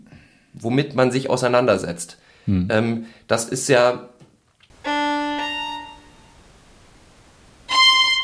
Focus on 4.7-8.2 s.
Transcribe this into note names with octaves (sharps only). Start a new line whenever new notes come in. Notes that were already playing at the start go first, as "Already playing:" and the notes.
D4
A#5
C6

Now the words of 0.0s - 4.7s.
womit man sich auseinandersetzt. Hm. Ähm, das ist ja